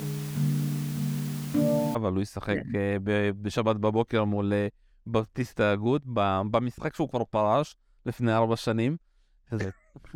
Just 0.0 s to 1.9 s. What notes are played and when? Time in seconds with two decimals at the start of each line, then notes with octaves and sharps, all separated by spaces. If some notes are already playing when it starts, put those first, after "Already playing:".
Already playing: D3 G#3
0.35 D3 G3 A#3
0.95 D3 G3 A#3
1.54 C3 D#3 A#3 D4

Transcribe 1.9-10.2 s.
אבל הוא ישחק כן. אה, בשבת בבוקר מול אה, באפטיסטה הגות, במשחק שהוא כבר פרש לפני ארבע שנים.